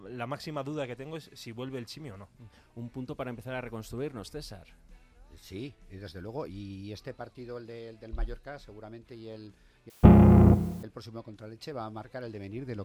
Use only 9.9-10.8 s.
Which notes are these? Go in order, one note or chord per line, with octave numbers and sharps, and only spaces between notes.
B1 F#2 F3 G#3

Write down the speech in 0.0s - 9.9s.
la, máxima duda que tengo es si vuelve el Chimi o no. Un punto para empezar a reconstruirnos, César. Sí, desde luego. Y este partido, el, del Mallorca, seguramente, y el, y